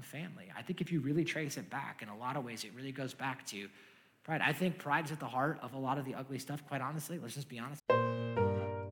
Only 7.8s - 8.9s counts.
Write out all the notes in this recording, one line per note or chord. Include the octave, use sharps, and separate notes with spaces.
A#2 C5
G2 A#4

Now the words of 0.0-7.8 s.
family. I think if you really trace it back, in a lot of ways, it really goes back to pride. I think pride is at the heart of a lot of the ugly stuff, quite honestly, let's just be honest,